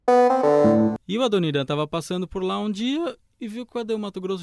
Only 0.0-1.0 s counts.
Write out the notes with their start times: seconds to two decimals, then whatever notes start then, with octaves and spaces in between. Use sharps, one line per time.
0.07 B3
0.29 C4
0.43 D3
0.64 A2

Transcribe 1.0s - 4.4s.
E o Adoniran estava passando por lá um dia e viu que o Mato Grosso